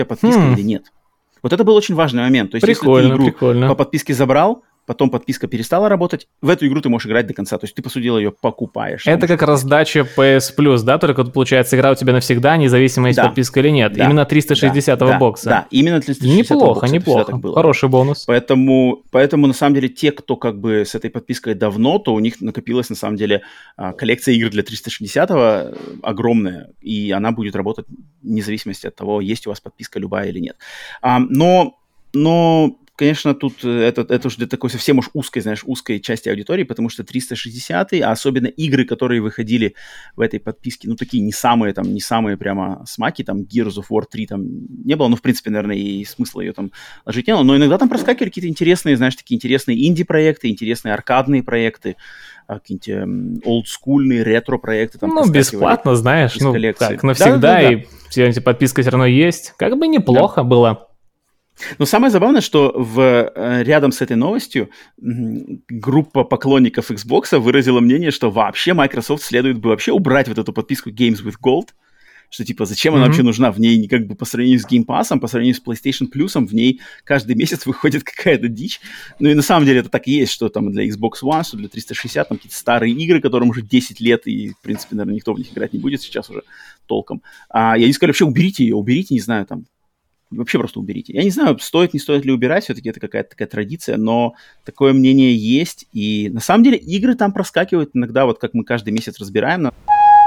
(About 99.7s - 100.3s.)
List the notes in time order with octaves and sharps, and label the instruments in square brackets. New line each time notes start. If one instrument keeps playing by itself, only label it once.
[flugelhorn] G#5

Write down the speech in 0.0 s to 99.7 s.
подписка Хм. или нет. Вот это был очень важный момент. То есть, Прикольно, если ты игру прикольно. по подписке забрал, потом подписка перестала работать, в эту игру ты можешь играть до конца. То есть ты, по сути дела, ее покупаешь. Это как раздача PS Plus, да? Только тут получается игра у тебя навсегда, независимо есть Да. подписка или нет. Да. Именно 360 да, бокса. Да, именно 360 Неплохо, бокса, неплохо. было. Хороший бонус. Поэтому, поэтому, на самом деле, те, кто как бы с этой подпиской давно, то у них накопилась, на самом деле, а, коллекция игр для 360 э, огромная, и она будет работать вне зависимости от того, есть у вас подписка любая или нет. Но, но, конечно, тут э, это, это уже для такой совсем уж узкой, знаешь, узкой части аудитории, потому что 360, а особенно игры, которые выходили в этой подписке, ну, такие не самые, там, не самые прямо смаки, там, Gears of War 3 там не было, ну, в принципе, наверное, и смысла ее там ложить не было, но иногда там проскакивали какие-то интересные, знаешь, такие интересные инди-проекты, интересные аркадные проекты, а, какие-нибудь эм, олдскульные ретро-проекты там Ну, бесплатно, знаешь, ну, коллекции. как навсегда, Да-да-да-да. и все эти подписка все равно есть. Как бы неплохо было. Но самое забавное, что в, э, рядом с этой новостью группа поклонников Xbox выразила мнение, что вообще Microsoft следует бы вообще убрать вот эту подписку Games with Gold, что типа зачем она Мгм. вообще нужна? В ней как бы по сравнению с Game Pass, по сравнению с PlayStation Plus, в ней каждый месяц выходит какая-то дичь. Ну и на самом деле это так и есть, что там для Xbox One, что для 360, там какие-то старые игры, которым уже 10 лет, и в принципе, наверное, никто в них играть не будет сейчас уже толком. А, я не сказали, вообще уберите ее, уберите, не знаю, там, вообще просто уберите. Я не знаю, стоит, не стоит ли убирать, все-таки это какая-то такая традиция, но такое мнение есть. И на самом деле игры там проскакивают иногда, вот как мы каждый месяц разбираем на